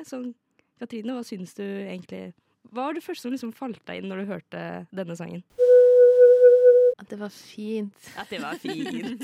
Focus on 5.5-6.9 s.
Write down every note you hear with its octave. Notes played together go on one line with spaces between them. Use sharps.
B4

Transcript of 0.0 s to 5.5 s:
Sånn, Katrine, hva syns du egentlig Hva var det første som liksom falt deg inn når du hørte denne sangen?